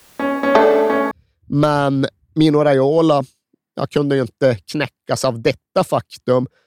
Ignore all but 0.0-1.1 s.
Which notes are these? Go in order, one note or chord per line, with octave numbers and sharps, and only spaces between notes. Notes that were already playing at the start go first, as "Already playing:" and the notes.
C#4
C#4
A3 D4
C#4